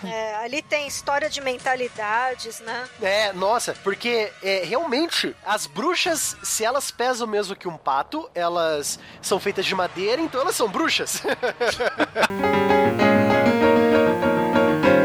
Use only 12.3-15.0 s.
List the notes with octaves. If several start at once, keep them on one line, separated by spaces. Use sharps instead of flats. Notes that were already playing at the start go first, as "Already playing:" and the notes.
Already playing: G3
C#4 G#4
G3
C#4 G#4
A#2
G#3 C#4 G#4
A#2
G#3 C#4 G#4
A#3
D#4 A#4 C#5
A#3
D#4 A#4 C#5
F3
A#3 D#4 A#4 C#5
F3
A#3 D#4 A#4 C#5
D#3
G3 C#4 F4 C5